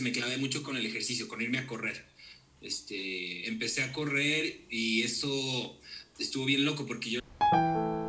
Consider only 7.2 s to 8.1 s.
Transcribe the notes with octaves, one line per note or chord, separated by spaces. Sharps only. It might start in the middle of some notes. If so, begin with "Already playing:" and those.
G#5
E3 G5
A3